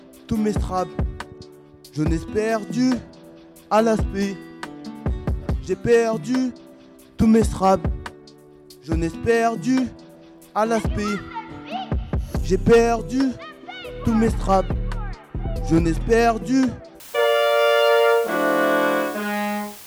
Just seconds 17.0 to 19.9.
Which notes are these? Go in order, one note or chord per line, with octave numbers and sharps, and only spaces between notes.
A#4 D5 F5
F3 A3 D4 E4 F#4
G#3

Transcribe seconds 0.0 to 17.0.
tous mes straps. Je n'ai perdu à l'aspect. J'ai perdu tous mes straps. Je n'ai perdu à l'aspect. J'ai perdu tous mes straps. Je n'ai perdu